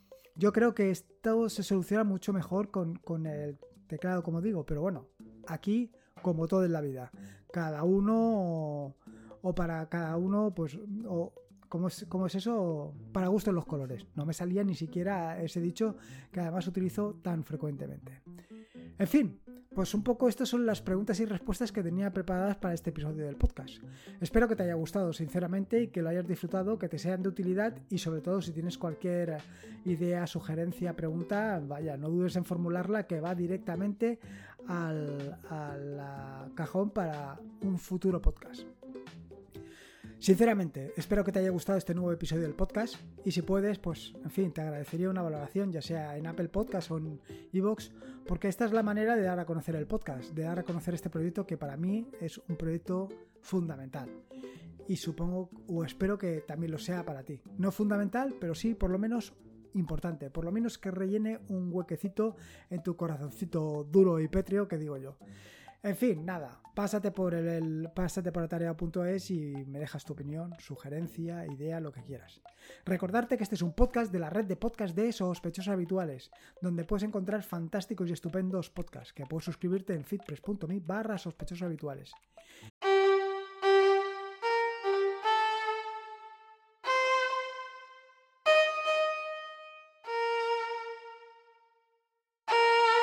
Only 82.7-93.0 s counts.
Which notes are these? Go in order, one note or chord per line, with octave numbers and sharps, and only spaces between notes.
G4
G4
A#4
G4
A4
C5
D#5
D#5
A#4
A#4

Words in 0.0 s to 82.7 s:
Yo creo que esto se soluciona mucho mejor con, el teclado, como digo, pero bueno, aquí, como todo en la vida, cada uno o, para cada uno, pues, o, ¿cómo es, ¿cómo es, eso? Para gusto en los colores. No me salía ni siquiera ese dicho que además utilizo tan frecuentemente. En fin, pues un poco estas son las preguntas y respuestas que tenía preparadas para este episodio del podcast. Espero que te haya gustado sinceramente y que lo hayas disfrutado, que te sean de utilidad y sobre todo si tienes cualquier idea, sugerencia, pregunta, vaya, no dudes en formularla que va directamente al cajón para un futuro podcast. Sinceramente, espero que te haya gustado este nuevo episodio del podcast y si puedes, pues, en fin, te agradecería una valoración, ya sea en Apple Podcast o en Evox, porque esta es la manera de dar a conocer el podcast, de dar a conocer este proyecto que para mí es un proyecto fundamental. Y supongo o espero que también lo sea para ti. No fundamental, pero sí por lo menos importante, por lo menos que rellene un huequecito en tu corazoncito duro y pétreo que digo yo. En fin, nada, pásate por el, pásate por tarea.es y me dejas tu opinión, sugerencia, idea, lo que quieras. Recordarte que este es un podcast de la red de podcast de sospechosos habituales, donde puedes encontrar fantásticos y estupendos podcasts, que puedes suscribirte en fitpress.me barra sospechosos habituales.